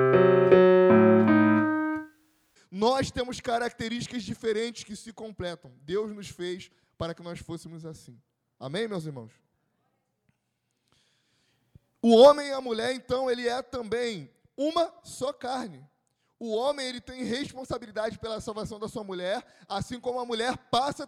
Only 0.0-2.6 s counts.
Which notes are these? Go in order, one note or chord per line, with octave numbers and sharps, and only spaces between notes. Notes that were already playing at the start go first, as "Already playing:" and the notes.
Already playing: C3
F#3
F#3
A2
D#4